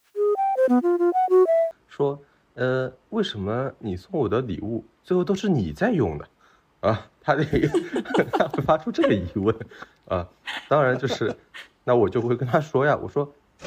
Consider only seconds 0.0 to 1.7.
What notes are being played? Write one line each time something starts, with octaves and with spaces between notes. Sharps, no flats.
G#4
G5
C5
B3
F4
F4
F#5
F#4
E5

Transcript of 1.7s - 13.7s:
说，呃，为什么你送我的礼物最后都是你在用的？啊，他这个他会发出这个疑问，啊，当然就是，那我就会跟他说呀，我说，